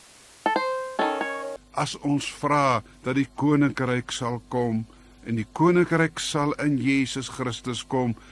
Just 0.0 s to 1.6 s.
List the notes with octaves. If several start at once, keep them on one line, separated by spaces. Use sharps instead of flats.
A4
C5
D#3 G#3 C#4 A4
C#5